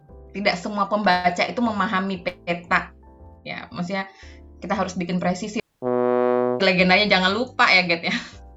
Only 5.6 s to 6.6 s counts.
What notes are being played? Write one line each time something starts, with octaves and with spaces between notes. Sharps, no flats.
B2